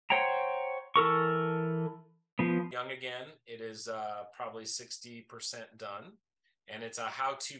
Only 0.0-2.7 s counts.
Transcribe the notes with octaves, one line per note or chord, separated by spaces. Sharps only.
C5 C#5 F#5 G5 A#5
E3 A4 A#4 C#6
F3 B3